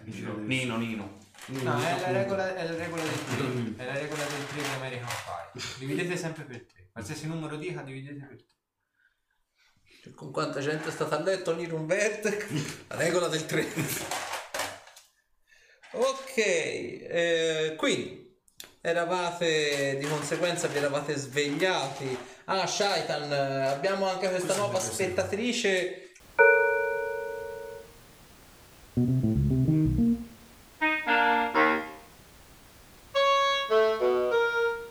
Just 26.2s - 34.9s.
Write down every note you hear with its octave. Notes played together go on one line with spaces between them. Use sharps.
A4 A#4 C#5 A#5 F#6 D7
B2
C3
A2
C#2
C3
D#3
B1
A#3
D#4
A#3 D4
D#2
C#5
A3
B2
A#4